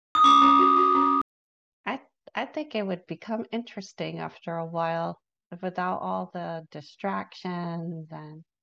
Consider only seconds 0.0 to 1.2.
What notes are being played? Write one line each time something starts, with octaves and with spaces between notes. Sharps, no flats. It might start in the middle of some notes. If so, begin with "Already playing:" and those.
D#6
C#4 D6
C#4
F#4
F#4
C#4